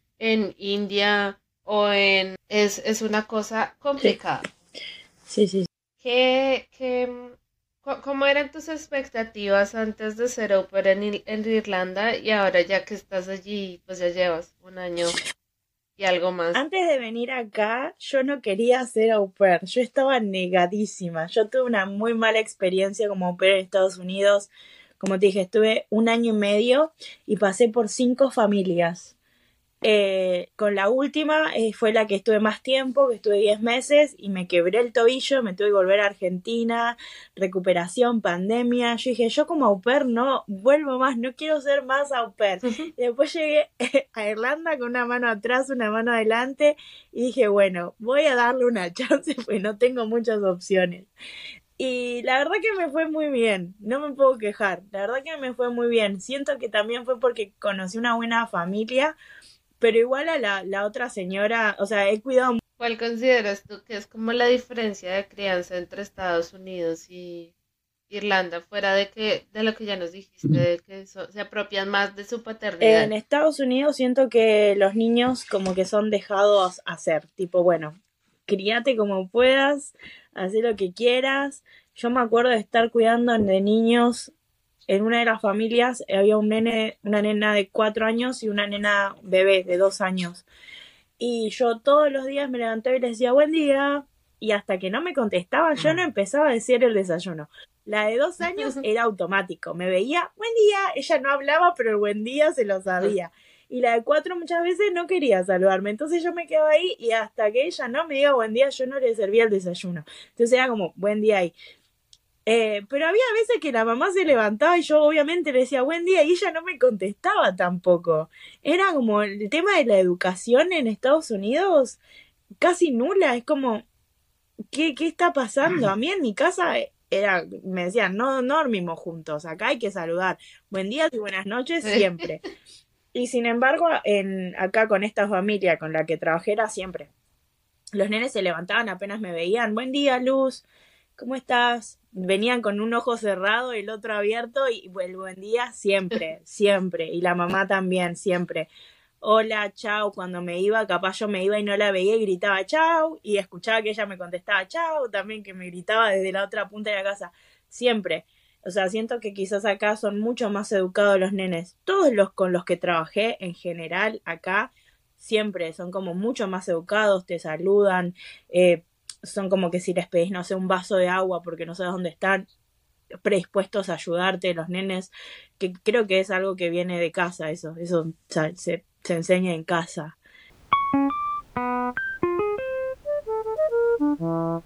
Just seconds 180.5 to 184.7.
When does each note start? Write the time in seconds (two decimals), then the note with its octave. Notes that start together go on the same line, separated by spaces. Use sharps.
180.73 C#6
180.94 C#4
181.10 D6
181.57 B3
181.97 G6
182.23 F4
182.39 G#4
182.58 C5
183.06 D5
183.26 A4
183.44 A4
183.57 D#5
183.71 A#4
183.99 D4
184.19 E3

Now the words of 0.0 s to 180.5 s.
en India o en... Es, es una cosa complicada. Sí, sí. ¿Qué, qué, ¿Cómo eran tus expectativas antes de ser ópera en, en Irlanda y ahora ya que estás allí, pues ya llevas un año y algo más? Antes de venir acá, yo no quería ser au pair, yo estaba negadísima. Yo tuve una muy mala experiencia como au pair en Estados Unidos. Como te dije, estuve un año y medio y pasé por cinco familias. Eh, con la última eh, fue la que estuve más tiempo, que estuve 10 meses y me quebré el tobillo, me tuve que volver a Argentina, recuperación, pandemia. Yo dije, yo como au pair no vuelvo más, no quiero ser más au pair. Después llegué a Irlanda con una mano atrás, una mano adelante y dije, bueno, voy a darle una chance, pues no tengo muchas opciones. Y la verdad que me fue muy bien, no me puedo quejar, la verdad que me fue muy bien. Siento que también fue porque conocí una buena familia pero igual a la, la otra señora, o sea, he cuidado. ¿Cuál consideras tú que es como la diferencia de crianza entre Estados Unidos y Irlanda, fuera de que de lo que ya nos dijiste, de que se apropian más de su paternidad? En Estados Unidos siento que los niños como que son dejados hacer, tipo, bueno, críate como puedas, haz lo que quieras. Yo me acuerdo de estar cuidando de niños en una de las familias había un nene, una nena de cuatro años y una nena bebé de dos años. Y yo todos los días me levantaba y le decía buen día. Y hasta que no me contestaban, yo no empezaba a decir el desayuno. La de dos años era automático. Me veía, buen día. Ella no hablaba, pero el buen día se lo sabía. Y la de cuatro muchas veces no quería saludarme. Entonces yo me quedaba ahí y hasta que ella no me diga buen día, yo no le servía el desayuno. Entonces era como, buen día ahí. Eh, pero había veces que la mamá se levantaba y yo obviamente le decía buen día y ella no me contestaba tampoco. Era como el tema de la educación en Estados Unidos casi nula. Es como, ¿qué, qué está pasando? A mí en mi casa era, me decían, no, no dormimos juntos, acá hay que saludar. Buen día y buenas noches siempre. y sin embargo, en, acá con esta familia con la que trabajé era siempre. Los nenes se levantaban apenas me veían, buen día, Luz, ¿cómo estás? venían con un ojo cerrado y el otro abierto y el buen día siempre, siempre. Y la mamá también, siempre. Hola, chao. Cuando me iba, capaz yo me iba y no la veía y gritaba chao. Y escuchaba que ella me contestaba chao. También que me gritaba desde la otra punta de la casa. Siempre. O sea, siento que quizás acá son mucho más educados los nenes. Todos los con los que trabajé en general acá siempre son como mucho más educados, te saludan, eh, son como que si les pedís, no sé, un vaso de agua porque no sabes dónde están, predispuestos a ayudarte, los nenes, que creo que es algo que viene de casa, eso, eso se, se, enseña en casa.